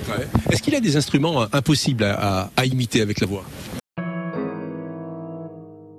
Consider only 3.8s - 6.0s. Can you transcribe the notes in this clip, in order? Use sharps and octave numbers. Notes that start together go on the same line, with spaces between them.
E3 F3 C#5
G#2 D#3 C4 B4